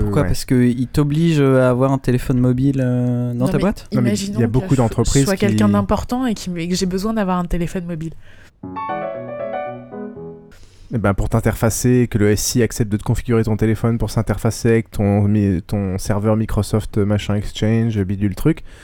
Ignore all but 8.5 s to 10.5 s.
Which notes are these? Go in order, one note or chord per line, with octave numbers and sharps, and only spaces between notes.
F#2
A5 C#6
E3 G#3 D5 F#5
C#5 E5
B2 C#5
D5
G#3 B3 C#5 E5
D5 F#5
B2
G#3 B3
E2